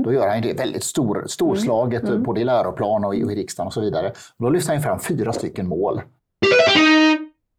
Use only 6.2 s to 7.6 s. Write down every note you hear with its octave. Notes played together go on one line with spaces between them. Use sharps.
G4
B4
E5
G4
D#4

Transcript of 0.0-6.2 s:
Då gör han det väldigt stor, storslaget, mm. både i läroplan och i, och i riksdagen och så vidare. Då lyfter han fram fyra stycken mål.